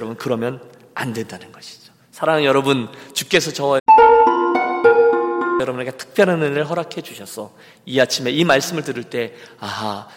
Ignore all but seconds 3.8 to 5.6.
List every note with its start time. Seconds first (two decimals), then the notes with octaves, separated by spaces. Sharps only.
3.88 A5
3.98 A#4 A#5
4.27 F4 B5
4.55 F4 F#5
4.84 A#4 G#5
5.13 F4
5.41 F4